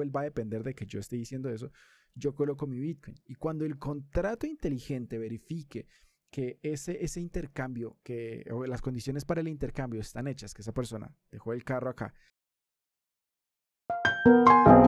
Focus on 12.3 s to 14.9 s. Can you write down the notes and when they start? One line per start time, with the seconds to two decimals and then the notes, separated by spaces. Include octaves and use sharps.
13.90 F5
14.05 G6
14.26 B3 A#4
14.47 G#5 C6
14.66 B1 B3 C4 D#4 G#4